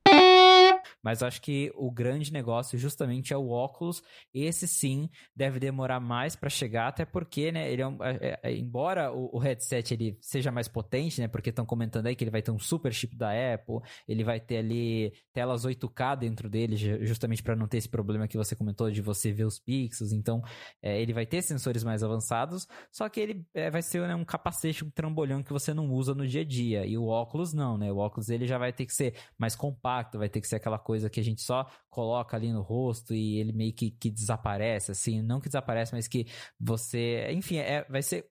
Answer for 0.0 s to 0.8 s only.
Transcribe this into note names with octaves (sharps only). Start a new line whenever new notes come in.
G4
D4
F#4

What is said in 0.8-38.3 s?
mas acho que o grande negócio justamente é o óculos, esse sim deve demorar mais para chegar, até porque, né, ele é, um, é, é, embora o, o, headset ele seja mais potente, né, porque estão comentando aí que ele vai ter um super chip da Apple, ele vai ter ali telas 8K dentro dele, justamente para não ter esse problema que você comentou de você ver os pixels, então é, ele vai ter sensores mais avançados, só que ele é, vai ser né, um capacete, um trambolhão que você não usa no dia a dia. E o óculos não, né? O óculos ele já vai ter que ser mais compacto, vai ter que ser aquela coisa que a gente só coloca ali no rosto e ele meio que, que desaparece, assim. Não que desaparece, mas que você. Enfim, é, vai ser